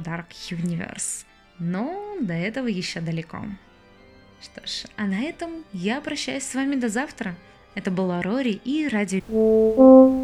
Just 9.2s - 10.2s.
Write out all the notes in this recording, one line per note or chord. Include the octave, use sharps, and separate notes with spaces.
A3
C4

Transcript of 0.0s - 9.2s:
Dark Universe. Но до этого еще далеко. Что ж, а на этом я прощаюсь с вами до завтра. Это была Рори и радио